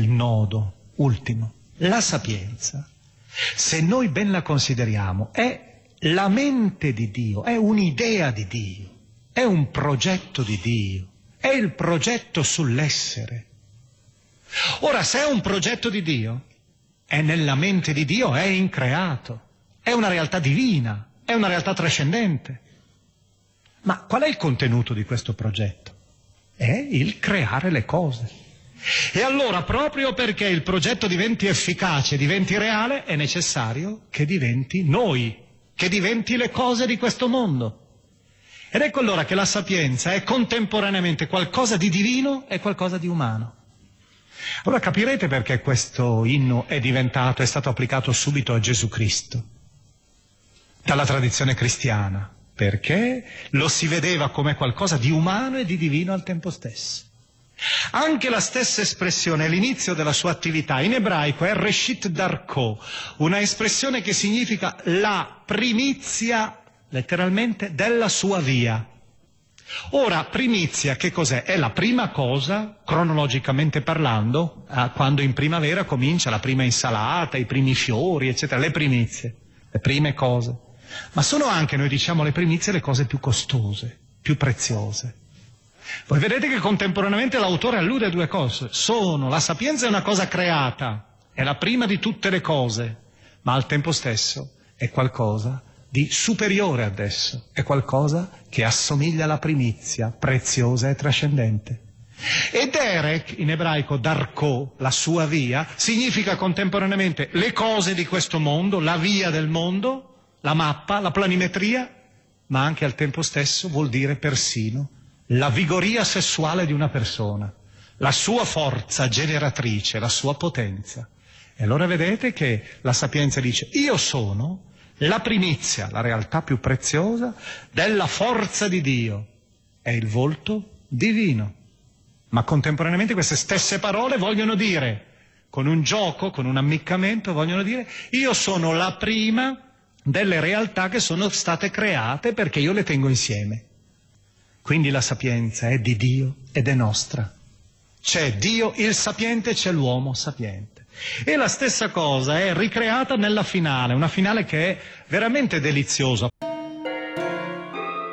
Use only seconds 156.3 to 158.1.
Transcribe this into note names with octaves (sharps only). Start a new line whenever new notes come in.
D#4 E5
A#4 C5 C#5 F#5 A#5
F3 A#4 B4 C#5 E5 F5
C#4 G4 A4 E5 D#6